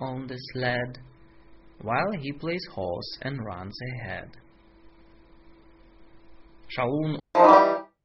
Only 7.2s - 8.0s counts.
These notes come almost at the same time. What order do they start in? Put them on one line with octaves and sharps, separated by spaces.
F3 D#4 E3 G3 G4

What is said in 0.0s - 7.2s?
on the sled, while he plays horse and runs ahead. Шалун